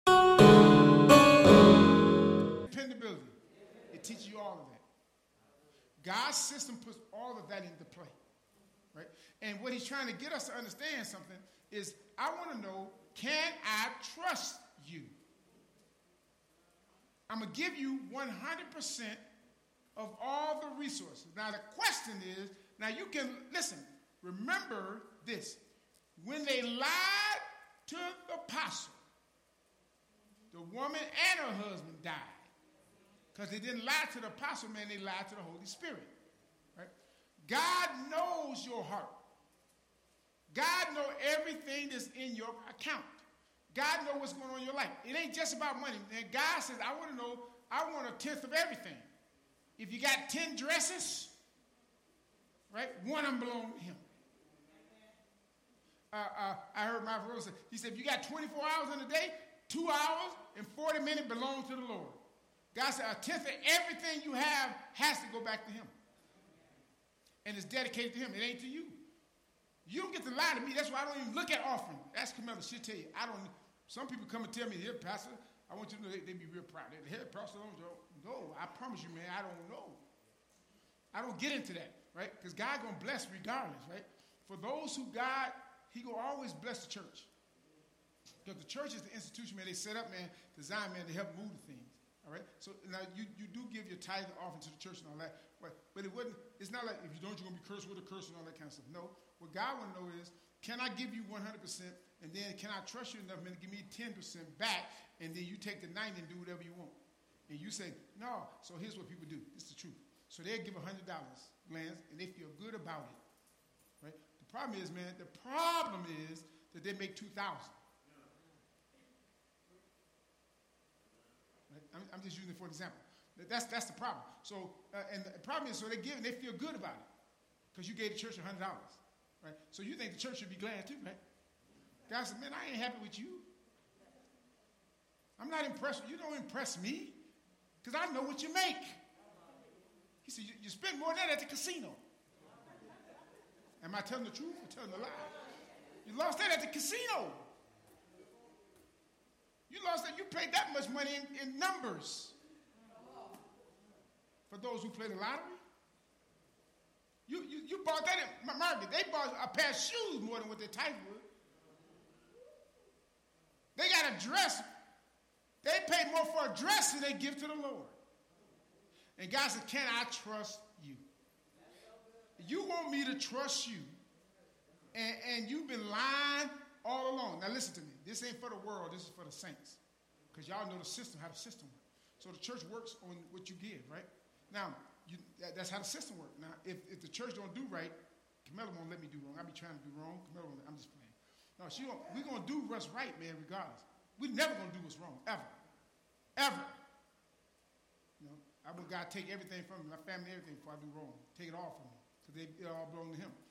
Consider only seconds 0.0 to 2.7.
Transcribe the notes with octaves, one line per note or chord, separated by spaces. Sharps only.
F#4
D3 E3 G#3
C#4 D4 C#5 D5
F#2 E3 G#3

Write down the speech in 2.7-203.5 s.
Dependability. It teaches you all of that. God's system puts all of that into play. Right? And what he's trying to get us to understand something is I want to know can I trust you? I'm going to give you 100% of all the resources. Now, the question is now you can listen, remember this. When they lied to the apostle, the woman and her husband died. Because they didn't lie to the apostle, man, they lied to the Holy Spirit. God knows your heart. God knows everything that's in your account. God knows what's going on in your life. It ain't just about money. And God says, I want to know, I want a tenth of everything. If you got 10 dresses, right, one of them belong to him. Uh, uh, I heard my brother say, he said, if you got 24 hours in a day, two hours and 40 minutes belong to the Lord. God said, a tenth of everything you have has to go back to him. And it's dedicated to him. It ain't to you. You don't get to lie to me. That's why I don't even look at offering. Ask Camilla. She'll tell you. I don't. Some people come and tell me, here, Pastor, I want you to know they, they be real proud. They head Pastor, don't, no, I promise you, man, I don't know. I don't get into that, right? Because God gonna bless regardless, right? For those who God, He gonna always bless the church. Because the church is the institution, man, they set up, man, designed, man, to help move the things. All right? So now you, you do give your tithe offering to the church and all that, but, but it wouldn't, it's not like if you don't, you're gonna be cursed with a curse and all that kind of stuff. No. What God wanna know is, can I give you 100%? And then can I trust you enough man, to give me 10% back? And then you take the 90 and do whatever you want. And you say, no. So here's what people do. It's the truth. So they give $100, Lance, and they feel good about it. Right? The problem is, man, the problem is that they make 2000 I'm, I'm, just using it for an example. That's, that's the problem. So, uh, and the problem is, so they give and they feel good about it because you gave the church $100. Right? So you think the church should be glad too, right? God said, man, I ain't happy with you. I'm not impressed. You don't impress me because I know what you make. He said, you, you spend more than that at the casino. Am I telling the truth or telling a lie? You lost that at the casino. You lost that. You paid that much money in, in numbers. For those who play the lottery. You, you, you bought that in market. They bought a pair of shoes more than what their type would. They got a dress. They pay more for a dress than they give to the Lord. And God said, Can I trust you? You want me to trust you. And, and you've been lying all along. Now listen to me. This ain't for the world, this is for the saints. Because y'all know the system, how the system works. So the church works on what you give, right? Now, you, that, that's how the system works. Now, if, if the church don't do right, Camilla won't let me do wrong. I be trying to do wrong. Camilla won't, I'm just playing. No, she don't, we're going to do what's right, man, regardless. We're never going to do what's wrong, ever. Ever. You know, I want God take everything from me, my family, everything, before I do wrong. Take it all from me, because it all belong to Him.